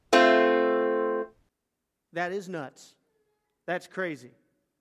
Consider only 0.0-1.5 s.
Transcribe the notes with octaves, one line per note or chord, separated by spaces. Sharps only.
A3 C4 F4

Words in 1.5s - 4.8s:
That is nuts. That's crazy.